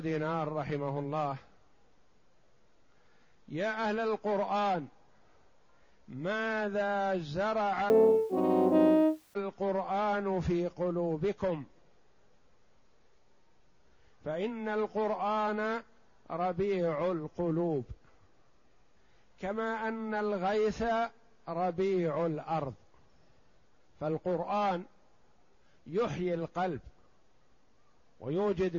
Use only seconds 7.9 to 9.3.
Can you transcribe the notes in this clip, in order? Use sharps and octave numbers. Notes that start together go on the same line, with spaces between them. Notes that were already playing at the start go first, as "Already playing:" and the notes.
Already playing: F#2 A3 C4 A4
G2 F#3 C4 D#4 F#4
D#4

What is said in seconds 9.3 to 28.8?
القرآن في قلوبكم؟ فإن القرآن ربيع القلوب كما أن الغيث ربيع الأرض. فالقرآن يحيي القلب ويوجد